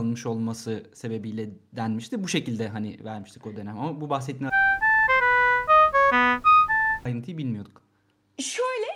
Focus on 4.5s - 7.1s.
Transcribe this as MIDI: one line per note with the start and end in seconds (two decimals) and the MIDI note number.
4.52 4.73 79
4.82 5.04 81
5.08 5.18 72
5.21 5.60 71
5.68 5.85 75
5.94 6.10 73
6.12 6.33 59
6.45 6.62 87
6.69 6.93 81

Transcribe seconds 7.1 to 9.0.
ayrıntıyı bilmiyorduk. Şöyle